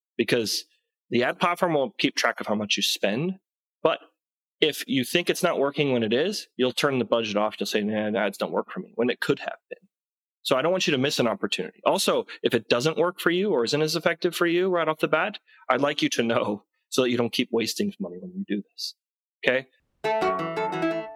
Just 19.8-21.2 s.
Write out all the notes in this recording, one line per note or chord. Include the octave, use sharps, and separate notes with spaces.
A3 A4
F#2 F#4
E3
F#2 A4
E3 F#4
E4
A3